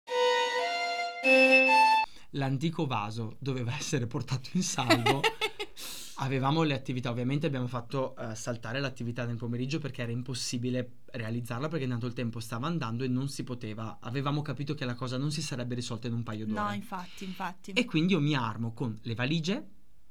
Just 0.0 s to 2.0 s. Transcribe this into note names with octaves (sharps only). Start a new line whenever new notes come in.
B4 A#5
F5
C4 E7
A5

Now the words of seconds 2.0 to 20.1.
l'antico vaso doveva essere portato in salvo Avevamo le attività, ovviamente abbiamo fatto uh, saltare l'attività nel pomeriggio perché era impossibile realizzarla perché tanto il tempo stava andando e non si poteva. Avevamo capito che la cosa non si sarebbe risolta in un paio d'ore. No, infatti, infatti. E quindi io mi armo con le valigie,